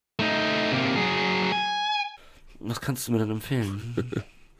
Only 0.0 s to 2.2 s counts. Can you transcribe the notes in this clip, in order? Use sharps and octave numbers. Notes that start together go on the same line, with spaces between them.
A3 D#4
C3 A#3
F#3 G#4
G#5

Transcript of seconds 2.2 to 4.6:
was kannst du mir denn empfehlen?